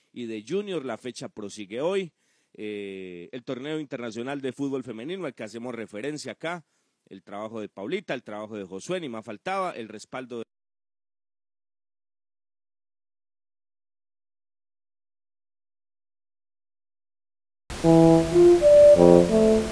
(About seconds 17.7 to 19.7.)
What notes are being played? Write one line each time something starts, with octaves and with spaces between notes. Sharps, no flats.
E3
F4
D5
F2
A3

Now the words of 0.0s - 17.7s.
y de Junior. La fecha prosigue hoy. Eh, el torneo internacional de fútbol femenino al que hacemos referencia acá. El trabajo de Paulita, el trabajo de Josué, ni más faltaba, el respaldo de